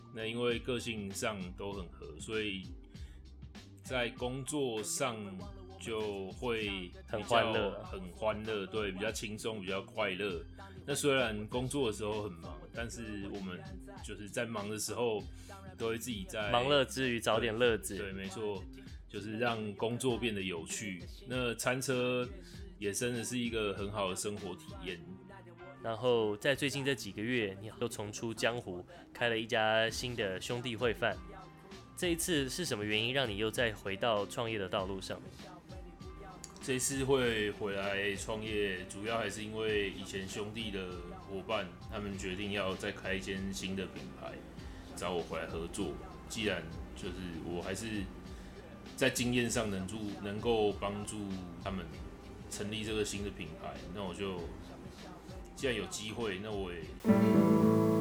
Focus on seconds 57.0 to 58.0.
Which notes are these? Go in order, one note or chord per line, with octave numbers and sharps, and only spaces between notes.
A3
A2 G3
A3
E3 G3
A3
A2